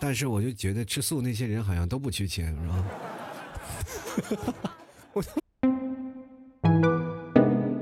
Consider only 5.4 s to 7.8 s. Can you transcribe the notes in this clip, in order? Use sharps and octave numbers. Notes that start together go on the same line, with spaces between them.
C4
G#2 E3 G#5
B3 B4 D6
C3 D#3 G#3 B3 D4 D#4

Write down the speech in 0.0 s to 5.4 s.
但是我就觉得吃素那些人好像都不缺钱，是吧？我